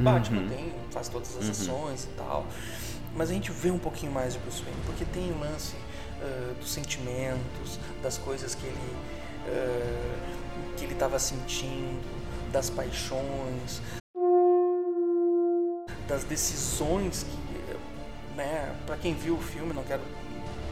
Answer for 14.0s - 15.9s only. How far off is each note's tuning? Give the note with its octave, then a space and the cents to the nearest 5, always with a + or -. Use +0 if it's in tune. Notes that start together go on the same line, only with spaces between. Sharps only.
F4 +30
F4 -15